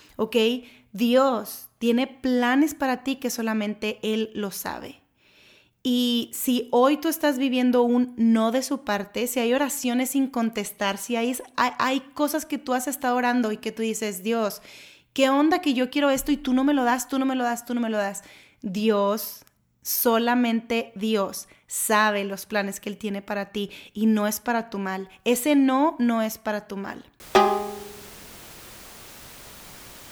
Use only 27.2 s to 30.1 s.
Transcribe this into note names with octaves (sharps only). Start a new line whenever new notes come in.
G#3 G4 G#4